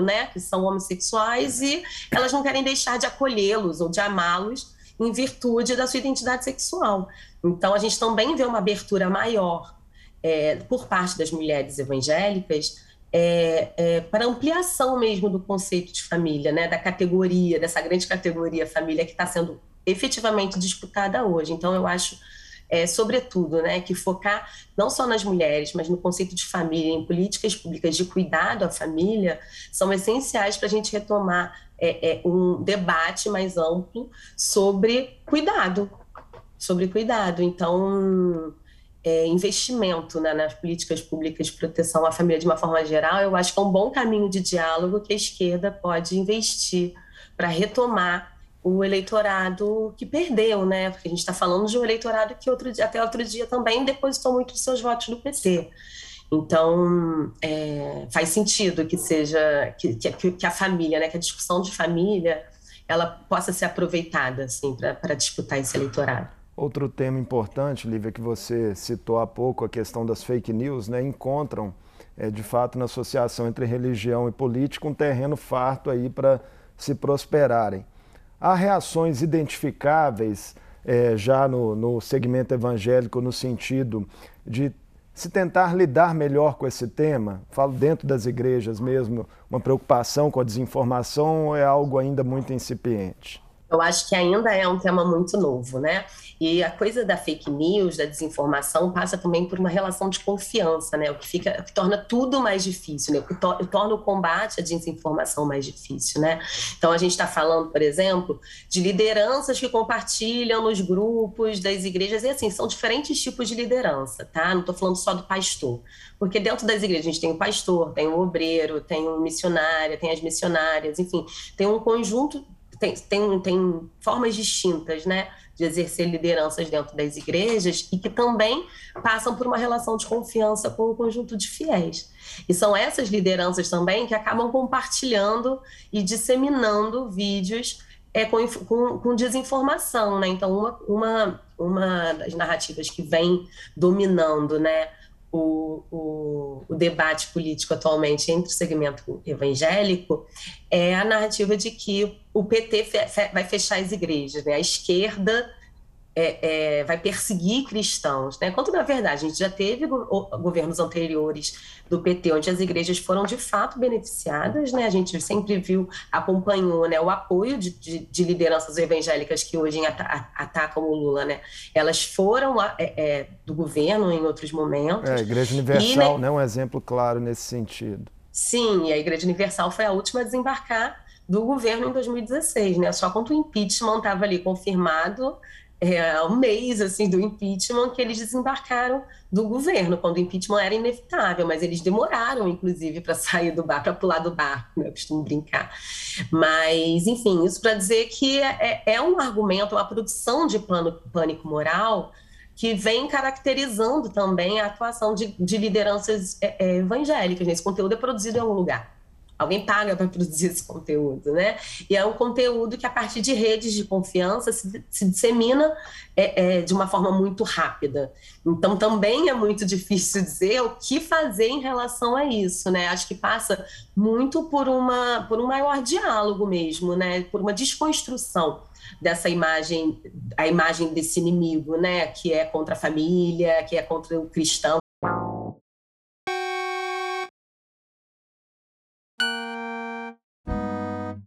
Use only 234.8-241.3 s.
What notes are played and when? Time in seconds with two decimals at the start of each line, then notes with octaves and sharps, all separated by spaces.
235.03 A1 F3 F#3 D4 F5 G#5
236.27 F#4 G5 C#6
239.20 A#3 G5 F#6
240.47 G2 G#3 B3 D#4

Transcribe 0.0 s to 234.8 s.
né, que são homossexuais e elas não querem deixar de acolhê-los ou de amá-los em virtude da sua identidade sexual. Então, a gente também vê uma abertura maior é, por parte das mulheres evangélicas é, é, para ampliação mesmo do conceito de família, né, da categoria, dessa grande categoria família que está sendo efetivamente disputada hoje. Então, eu acho, é, sobretudo, né, que focar não só nas mulheres, mas no conceito de família, em políticas públicas de cuidado à família, são essenciais para a gente retomar é, é, um debate mais amplo sobre cuidado, sobre cuidado. Então, é, investimento né, nas políticas públicas de proteção à família de uma forma geral, eu acho que é um bom caminho de diálogo que a esquerda pode investir para retomar o eleitorado que perdeu, né? Porque a gente está falando de um eleitorado que outro dia, até outro dia também depositou muito dos seus votos no PT. Então, é, faz sentido que seja que, que, que, a família, né, que a discussão de família, ela possa ser aproveitada assim para disputar esse eleitorado. Outro tema importante, Lívia, que você citou há pouco, a questão das fake news, né, encontram, é, de fato, na associação entre religião e política, um terreno farto aí para se prosperarem. Há reações identificáveis é, já no, no segmento evangélico no sentido de se tentar lidar melhor com esse tema? Falo dentro das igrejas mesmo, uma preocupação com a desinformação é algo ainda muito incipiente? Eu acho que ainda é um tema muito novo, né? E a coisa da fake news, da desinformação, passa também por uma relação de confiança, né? O que fica, o que torna tudo mais difícil, né? O que to, torna o combate à desinformação mais difícil, né? Então a gente está falando, por exemplo, de lideranças que compartilham nos grupos das igrejas, e assim, são diferentes tipos de liderança, tá? Não estou falando só do pastor. Porque dentro das igrejas a gente tem o pastor, tem o obreiro, tem o missionário, tem as missionárias, enfim, tem um conjunto tem, tem, tem formas distintas, né, de exercer lideranças dentro das igrejas e que também passam por uma relação de confiança com o conjunto de fiéis. E são essas lideranças também que acabam compartilhando e disseminando vídeos é, com, com, com, desinformação, né? Então, uma, uma, uma das narrativas que vem dominando, né, o, o, debate político atualmente entre o segmento evangélico é a narrativa de que o PT vai fechar as igrejas, né? A esquerda é, é, vai perseguir cristãos, né? Quando na verdade a gente já teve go governos anteriores do PT onde as igrejas foram de fato beneficiadas, né? A gente sempre viu, acompanhou, né, o apoio de, de, de lideranças evangélicas que hoje atacam o Lula, né? Elas foram é, é, do governo em outros momentos. É, a Igreja Universal, e, né, um exemplo claro nesse sentido. Sim, a Igreja Universal foi a última a desembarcar do governo em 2016, né? Só quando o impeachment estava ali confirmado, é, um mês assim do impeachment que eles desembarcaram do governo, quando o impeachment era inevitável, mas eles demoraram, inclusive, para sair do bar, para pular do barco, né? eu costumo brincar. Mas, enfim, isso para dizer que é, é, um argumento, uma produção de plano, pânico moral que vem caracterizando também a atuação de, de lideranças é, é, evangélicas. Esse conteúdo é produzido em algum lugar. Alguém paga para produzir esse conteúdo, né? E é um conteúdo que, a partir de redes de confiança, se, se dissemina é, é, de uma forma muito rápida. Então, também é muito difícil dizer o que fazer em relação a isso, né? Acho que passa muito por, uma, por um maior diálogo mesmo, né? Por uma desconstrução dessa imagem, a imagem desse inimigo, né, que é contra a família, que é contra o cristão,